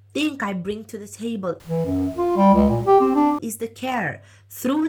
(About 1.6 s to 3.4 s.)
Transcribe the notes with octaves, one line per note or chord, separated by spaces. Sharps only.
E3
F#2
F4
G3
C#2
A#2
G4
C4
D4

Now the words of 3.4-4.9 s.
is the care. Through